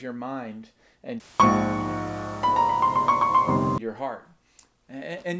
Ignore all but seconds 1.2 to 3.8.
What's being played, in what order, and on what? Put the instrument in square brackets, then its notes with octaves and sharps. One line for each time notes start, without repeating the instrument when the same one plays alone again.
[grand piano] A#1 G#2 F3 C#6
B5
A#5
B5
C6
C6
C#6
C#6
C6
G1 F2 C3 D#3 G3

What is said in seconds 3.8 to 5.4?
your heart. And